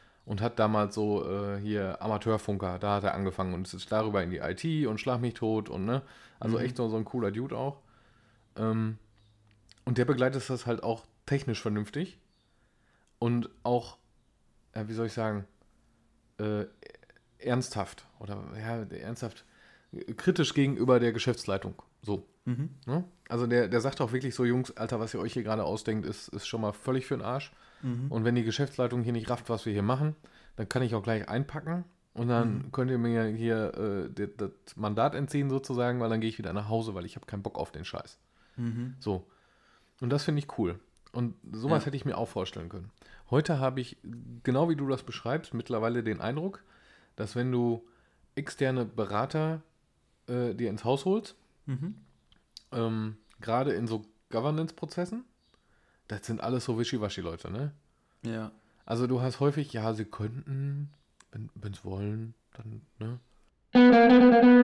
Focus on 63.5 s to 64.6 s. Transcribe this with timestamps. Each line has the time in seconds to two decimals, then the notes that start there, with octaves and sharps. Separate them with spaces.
63.75 B3
63.92 A#3
64.10 B3
64.20 B3
64.32 A#3
64.42 B3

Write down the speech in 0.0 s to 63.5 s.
Und hat damals so äh, hier Amateurfunker, da hat er angefangen und es ist darüber in die IT und schlag mich tot und ne, also echt so, so ein cooler Dude auch. Ähm, und der begleitet das halt auch technisch vernünftig und auch, ja, wie soll ich sagen, äh, ernsthaft oder ja, ernsthaft kritisch gegenüber der Geschäftsleitung. So. Mhm. Ne? Also der, der sagt auch wirklich so, Jungs, Alter, was ihr euch hier gerade ausdenkt, ist, ist schon mal völlig für den Arsch. Und wenn die Geschäftsleitung hier nicht rafft, was wir hier machen, dann kann ich auch gleich einpacken und dann könnt ihr mir hier äh, das, das Mandat entziehen sozusagen, weil dann gehe ich wieder nach Hause, weil ich habe keinen Bock auf den Scheiß. Mhm. So. Und das finde ich cool. Und sowas Ja. hätte ich mir auch vorstellen können. Heute habe ich, genau wie du das beschreibst, mittlerweile den Eindruck, dass wenn du externe Berater äh, dir ins Haus holst, Mhm. ähm, gerade in so Governance-Prozessen, das sind alles so Wischiwaschi-Leute, ne? Ja. Also du hast häufig, ja, sie könnten, wenn es wollen, dann, ne?